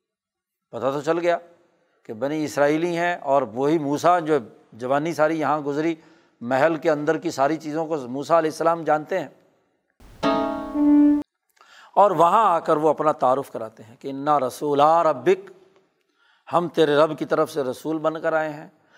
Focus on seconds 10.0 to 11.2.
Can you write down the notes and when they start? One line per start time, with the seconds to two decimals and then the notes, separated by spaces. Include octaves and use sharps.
10.23 A3 C#4 D#4
10.73 D4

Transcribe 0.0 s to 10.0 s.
پتہ تو چل گیا کہ بنی اسرائیلی ہیں اور وہی موسا جو جوانی ساری یہاں گزری، محل کے اندر کی ساری چیزوں کو موسا علیہ السلام جانتے ہیں۔